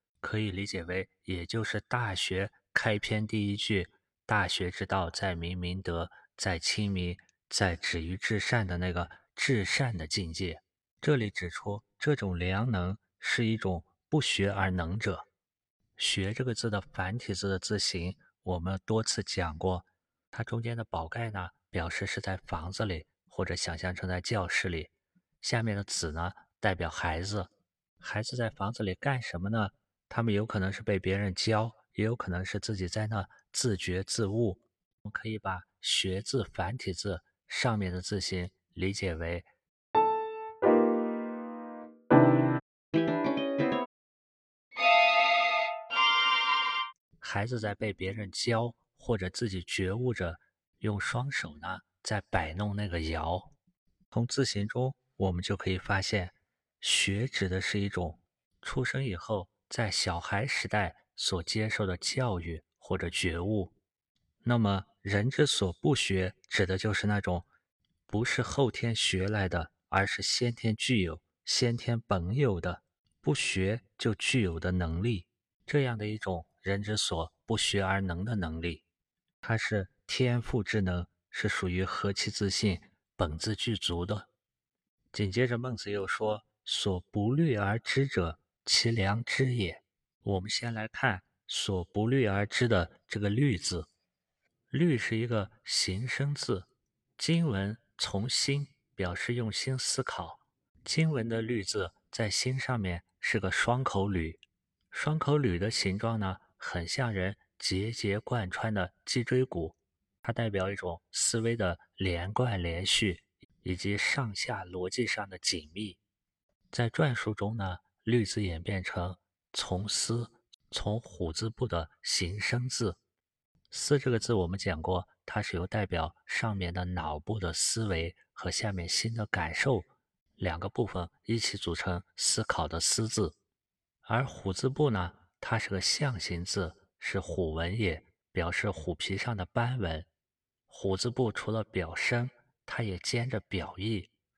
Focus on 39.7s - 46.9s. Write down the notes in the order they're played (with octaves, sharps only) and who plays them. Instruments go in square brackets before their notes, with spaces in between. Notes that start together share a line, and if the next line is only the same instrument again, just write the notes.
[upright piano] A4 A5
A#3 D#4 F4 G4 B4
C3 D#3 D4 E4 B4
[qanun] E3 G4 G#5
D4
C#4 D6
D#5
B3 C4 E4 B4
C#5
[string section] E5 F5 A5 D#6 C7 C#7
A#5 C6 D6 F6 G6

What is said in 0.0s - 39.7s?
可以理解为，也就是《大学》开篇第一句“大学之道，在明明德，在亲民，在止于至善”的那个至善的境界。这里指出，这种良能是一种不学而能者。学这个字的繁体字的字形，我们多次讲过，它中间的宝盖呢？表示是在房子里，或者想象成在教室里。下面的子呢，代表孩子。孩子在房子里干什么呢？他们有可能是被别人教，也有可能是自己在那自觉自悟。我们可以把“学”字繁体字上面的字形理解为